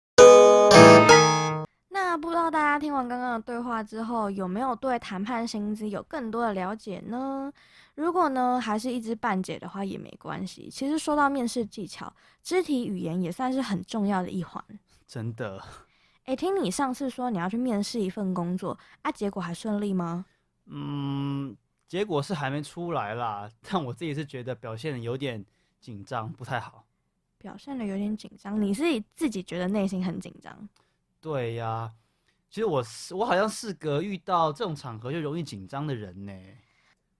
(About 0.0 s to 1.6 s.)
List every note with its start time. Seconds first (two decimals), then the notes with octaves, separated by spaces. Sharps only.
0.18 G#3 B3 G#4 B4
0.71 A2 E3 G3 D#4 A4
1.09 D#3 A#4 G#5 A#5 B6